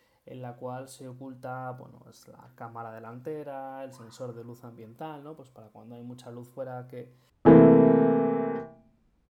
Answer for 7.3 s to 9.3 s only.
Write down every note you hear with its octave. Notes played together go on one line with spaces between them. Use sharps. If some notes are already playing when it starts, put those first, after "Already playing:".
C3 E3 A3 A#3